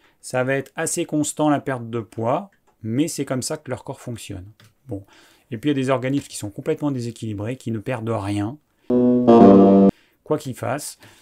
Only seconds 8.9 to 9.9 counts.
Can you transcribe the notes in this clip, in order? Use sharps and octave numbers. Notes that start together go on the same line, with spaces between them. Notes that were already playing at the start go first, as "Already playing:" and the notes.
Already playing: B2
A#2
G2
G2